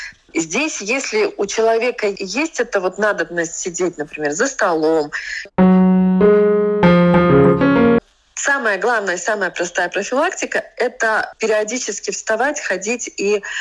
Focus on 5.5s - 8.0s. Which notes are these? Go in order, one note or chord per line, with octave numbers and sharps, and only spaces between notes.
F#3
G#3
F3
F3
C#3
F3
C#4
A#3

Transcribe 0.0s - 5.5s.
Здесь, если у человека есть эта вот надобность сидеть, например, за столом,